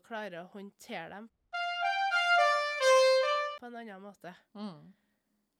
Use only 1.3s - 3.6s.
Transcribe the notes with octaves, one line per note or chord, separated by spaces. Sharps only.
F5
G5
F5
D5
C5
D5